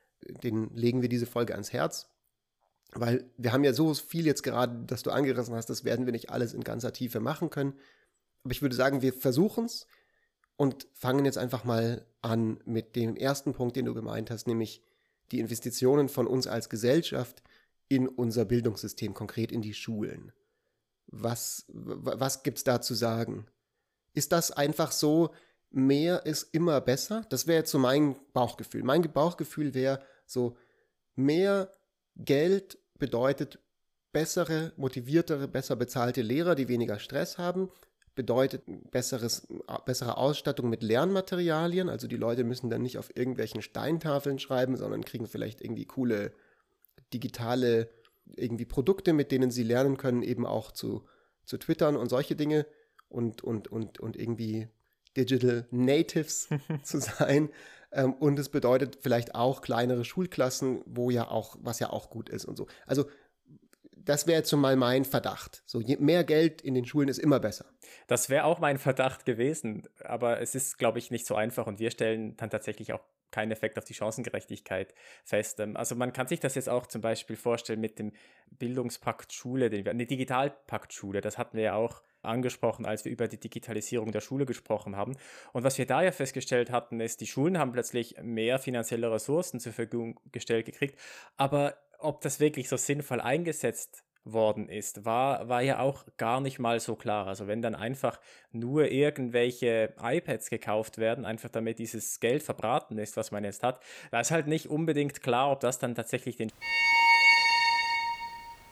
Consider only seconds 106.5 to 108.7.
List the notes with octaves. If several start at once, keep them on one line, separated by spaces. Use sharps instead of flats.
A#5 C#7